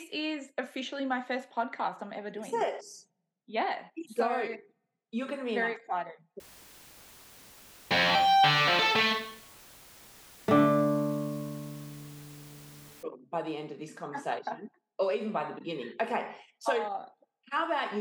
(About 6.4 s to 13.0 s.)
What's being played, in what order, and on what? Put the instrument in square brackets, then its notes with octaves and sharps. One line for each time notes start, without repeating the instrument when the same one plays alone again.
[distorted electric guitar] F2
G5
D3
F3
A4
A3
[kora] D3 A3